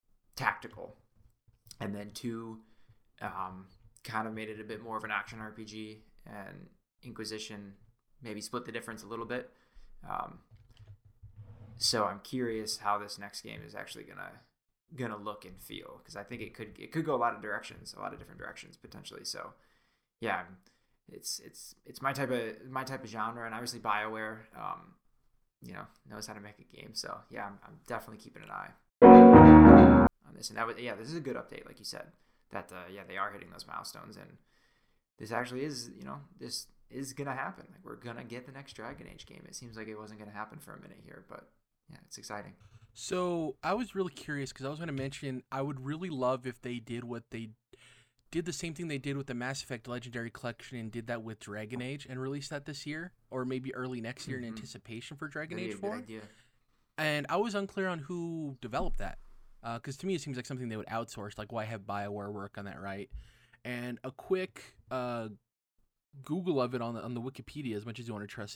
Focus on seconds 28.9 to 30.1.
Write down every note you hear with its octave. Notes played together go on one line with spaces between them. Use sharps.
F#3 A#3 C#4 F#4 B4
D#2 D#3 A#3
C#2 B2 F#3 C#4